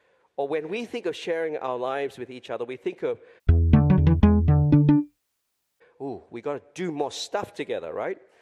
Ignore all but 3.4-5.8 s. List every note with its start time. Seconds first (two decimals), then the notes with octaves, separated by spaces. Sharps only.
3.49 E2
3.73 D3 A3
3.90 F#3
3.98 E2
4.07 E3
4.23 E2 G#3
4.48 D3
4.72 D3 D4
4.89 D4